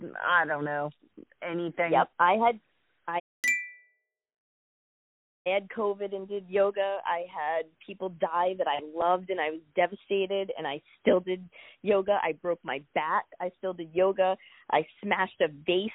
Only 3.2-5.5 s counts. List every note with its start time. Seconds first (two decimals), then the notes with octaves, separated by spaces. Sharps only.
3.44 B6 D7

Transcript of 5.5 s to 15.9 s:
had COVID and did yoga. I had people die that I loved and I was devastated and I still did yoga. I broke my back. I still did yoga. I smashed a vase